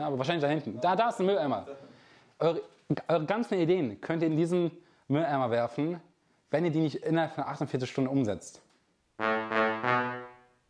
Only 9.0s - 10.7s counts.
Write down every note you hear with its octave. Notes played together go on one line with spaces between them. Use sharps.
A2
A2
B2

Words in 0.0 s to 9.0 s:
Aber wahrscheinlich da hinten. Da, da ist ein Mülleimer. Eure, eure ganzen Ideen könnt ihr in diesen Mülleimer werfen, wenn ihr die nicht innerhalb von 48 Stunden umsetzt.